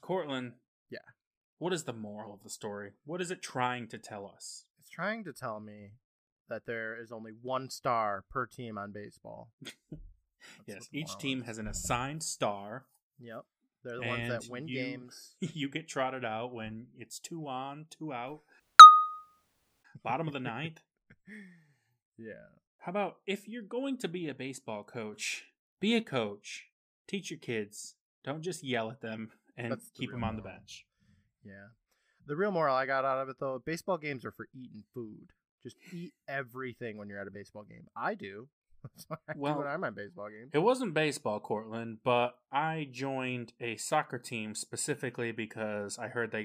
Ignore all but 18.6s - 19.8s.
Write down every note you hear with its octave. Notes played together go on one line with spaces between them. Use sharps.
D#6